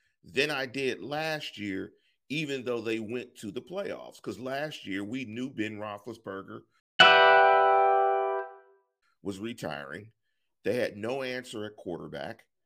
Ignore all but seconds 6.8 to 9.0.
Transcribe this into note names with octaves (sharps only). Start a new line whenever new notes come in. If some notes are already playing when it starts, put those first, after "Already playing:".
G4 B4 D5 E5 F#5